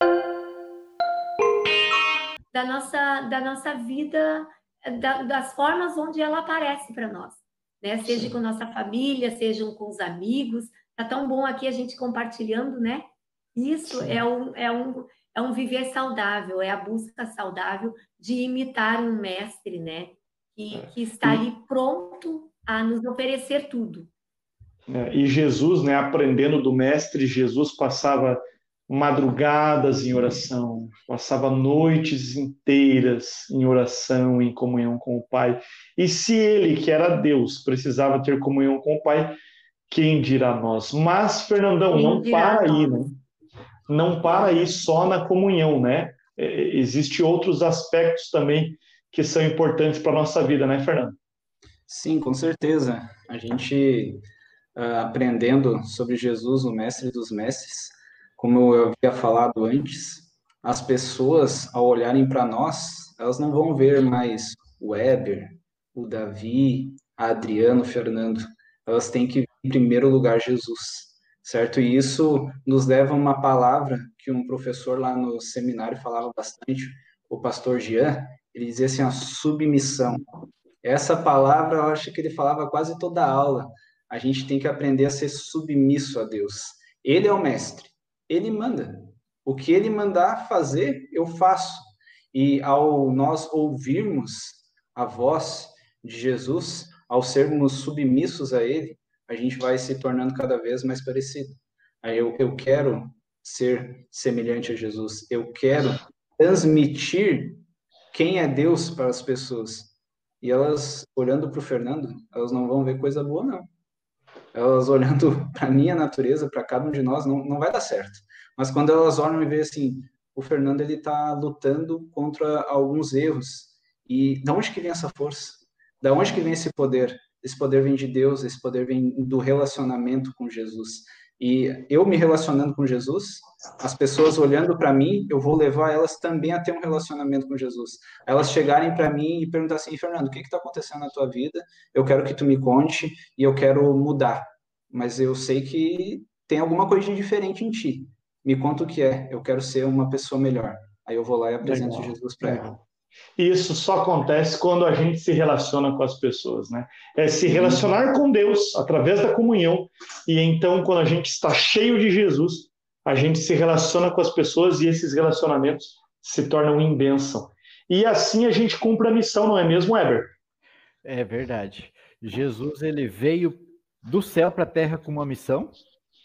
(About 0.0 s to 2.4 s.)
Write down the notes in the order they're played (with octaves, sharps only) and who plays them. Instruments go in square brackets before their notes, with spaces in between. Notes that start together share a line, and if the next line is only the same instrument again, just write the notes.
[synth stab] F4 [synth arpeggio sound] C5 G5
[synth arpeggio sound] F5
G#4 A#4 C6
[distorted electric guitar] D#4
[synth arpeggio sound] C#6 E6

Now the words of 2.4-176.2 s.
Da nossa, da nossa vida, da, das formas onde ela aparece para nós, né? Seja Sim. com nossa família, sejam com os amigos. Tá tão bom aqui a gente compartilhando, né? Isso é um, é um, é um viver saudável, é a busca saudável de imitar um mestre, né? Que, é. que está ali pronto a nos oferecer tudo. É, e Jesus, né, aprendendo do Mestre, Jesus passava madrugadas em oração, passava noites inteiras em oração, em comunhão com o Pai. E se ele, que era Deus, precisava ter comunhão com o Pai, quem dirá nós? Mas, Fernandão, quem não para aí, né? Não para aí só na comunhão, né? É, Existem outros aspectos também que são importantes para a nossa vida, né, Fernando? Sim, com certeza. A gente uh, aprendendo sobre Jesus, o mestre dos mestres, como eu havia falado antes, as pessoas, ao olharem para nós, elas não vão ver mais o Weber, o Davi, a Adriano, o Fernando. Elas têm que ver, em primeiro lugar, Jesus, certo? E isso nos leva a uma palavra que um professor lá no seminário falava bastante, o pastor Jean, ele dizia assim, a submissão. Essa palavra, eu acho que ele falava quase toda a aula. A gente tem que aprender a ser submisso a Deus. Ele é o mestre. Ele manda. O que ele mandar fazer, eu faço. E ao nós ouvirmos a voz de Jesus, ao sermos submissos a Ele, a gente vai se tornando cada vez mais parecido. Eu, eu quero ser semelhante a Jesus, eu quero transmitir quem é Deus para as pessoas. E elas, olhando para o Fernando, elas não vão ver coisa boa, não. Elas olhando para minha natureza, para cada um de nós, não, não vai dar certo. Mas quando elas olham e veem assim, o Fernando ele está lutando contra alguns erros. E de onde que vem essa força? Da onde que vem esse poder? Esse poder vem de Deus, esse poder vem do relacionamento com Jesus. E eu me relacionando com Jesus, as pessoas olhando para mim, eu vou levar elas também a ter um relacionamento com Jesus. Elas chegarem para mim e perguntar assim, Fernando, o que está acontecendo na tua vida? Eu quero que tu me conte e eu quero mudar. Mas eu sei que tem alguma coisa de diferente em ti. Me conta o que é. Eu quero ser uma pessoa melhor. Aí eu vou lá e apresento Legal. Jesus para ela. Isso só acontece quando a gente se relaciona com as pessoas, né? É se relacionar com Deus através da comunhão. E então, quando a gente está cheio de Jesus, a gente se relaciona com as pessoas e esses relacionamentos se tornam em bênção. E assim a gente cumpre a missão, não é mesmo, Eber? É verdade. Jesus ele veio do céu para a terra com uma missão.